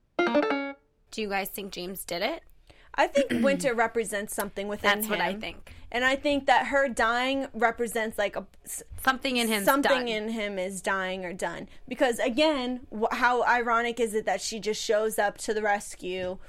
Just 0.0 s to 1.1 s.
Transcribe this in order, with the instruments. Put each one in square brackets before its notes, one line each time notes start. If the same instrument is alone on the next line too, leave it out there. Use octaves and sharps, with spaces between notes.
[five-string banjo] F4
A#3
D4
A4
C#4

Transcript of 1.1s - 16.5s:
Do you guys think James did it? I think Winter represents something within That's him. what I think. And I think that her dying represents like a Something in him. something done. in him is dying or done. Because again, wh- how ironic is it that she just shows up to the rescue